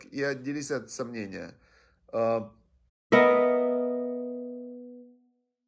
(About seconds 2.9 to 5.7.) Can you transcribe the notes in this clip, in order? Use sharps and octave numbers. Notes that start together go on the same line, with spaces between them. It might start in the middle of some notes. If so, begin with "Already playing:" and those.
B3 A#4 D#5 E5